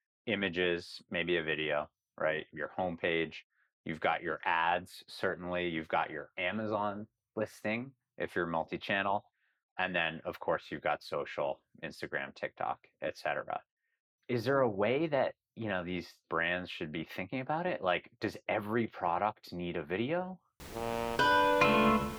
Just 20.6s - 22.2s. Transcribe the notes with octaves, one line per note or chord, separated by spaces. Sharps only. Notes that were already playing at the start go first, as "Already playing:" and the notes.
A#2
D4 B4 F#6 G6
C#2 A3 F4 E6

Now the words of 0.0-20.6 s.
images, maybe a video, right? Your homepage. You've got your ads, certainly. You've got your Amazon listing if you're multi channel. And then, of course, you've got social, Instagram, TikTok, etc. Is there a way that you know these brands should be thinking about it like does every product need a video